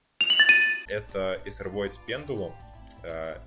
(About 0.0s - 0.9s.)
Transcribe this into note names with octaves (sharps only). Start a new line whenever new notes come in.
F7
F#7
A6
D#7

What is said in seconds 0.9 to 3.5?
это Ethervoid Pendulum. Э,